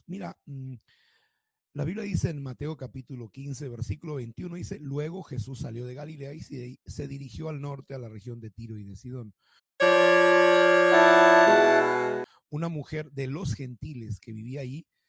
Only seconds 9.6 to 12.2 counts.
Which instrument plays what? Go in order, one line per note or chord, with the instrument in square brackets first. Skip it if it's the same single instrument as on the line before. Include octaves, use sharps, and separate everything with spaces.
[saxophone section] F3 C#5 D5
[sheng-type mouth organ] E4 F#5 A5
[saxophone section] B2 G#3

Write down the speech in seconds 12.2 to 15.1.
Una mujer de los gentiles que vivía allí